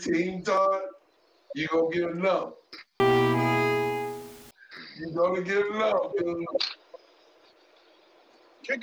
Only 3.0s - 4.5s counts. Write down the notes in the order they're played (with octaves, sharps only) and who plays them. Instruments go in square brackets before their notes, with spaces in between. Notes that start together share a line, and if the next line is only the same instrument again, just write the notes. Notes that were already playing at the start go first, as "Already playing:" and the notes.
Already playing: [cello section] B2 A#3 E4 G4
G#4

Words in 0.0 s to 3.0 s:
team, Todd. You gonna get enough.